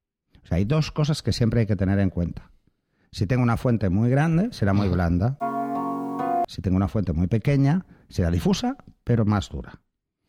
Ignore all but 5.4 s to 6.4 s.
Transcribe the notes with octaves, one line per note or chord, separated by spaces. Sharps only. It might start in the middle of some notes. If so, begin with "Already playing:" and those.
Already playing: C#3 A#3 F4
F#3
B3 F4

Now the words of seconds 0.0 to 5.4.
O sea, hay dos cosas que siempre hay que tener en cuenta. Si tengo una fuente muy grande, será muy blanda.